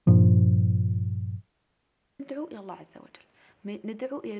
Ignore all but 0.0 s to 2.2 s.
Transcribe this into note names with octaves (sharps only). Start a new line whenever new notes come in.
G2 A#2 F3